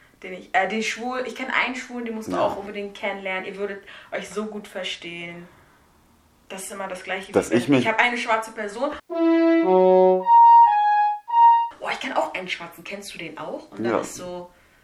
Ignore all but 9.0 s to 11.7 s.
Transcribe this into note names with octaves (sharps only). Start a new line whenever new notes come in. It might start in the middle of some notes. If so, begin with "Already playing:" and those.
E4
F#3
A#5
G#5
A#5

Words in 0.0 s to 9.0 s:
den ich, äh, den schwul, ich kenne einen Schwulen, den musst du Ja. auch unbedingt kennenlernen. Ihr würdet euch so gut verstehen. Das ist immer das Gleiche. Dass ich mich- ich habe eine schwarze Person.